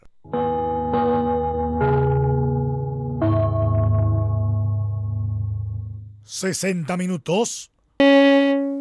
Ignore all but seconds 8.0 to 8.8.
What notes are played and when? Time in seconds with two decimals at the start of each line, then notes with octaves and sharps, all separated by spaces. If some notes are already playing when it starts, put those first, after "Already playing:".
Already playing: C#4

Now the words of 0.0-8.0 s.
Portales. 60 minutos